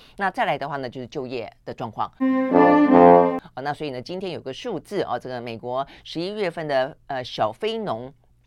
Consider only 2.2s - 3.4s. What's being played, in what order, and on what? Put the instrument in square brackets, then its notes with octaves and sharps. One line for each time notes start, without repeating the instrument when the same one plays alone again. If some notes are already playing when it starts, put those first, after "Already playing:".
Already playing: [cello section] C4
[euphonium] F2 [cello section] D4
[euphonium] F2 [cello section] C4